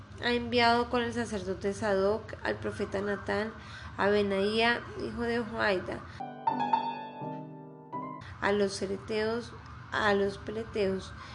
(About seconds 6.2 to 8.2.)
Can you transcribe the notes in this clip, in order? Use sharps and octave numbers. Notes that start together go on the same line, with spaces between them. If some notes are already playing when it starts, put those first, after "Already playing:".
Already playing: D3 G3 B3 F#5 G5
D3 G3 B3 A5
G#5
A5
C3 D#3 G3
C3 D#3 G3 B5
C6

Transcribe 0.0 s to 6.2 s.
ha enviado con el sacerdote Sadoc al profeta Natán, a Benaía, hijo de Joaida,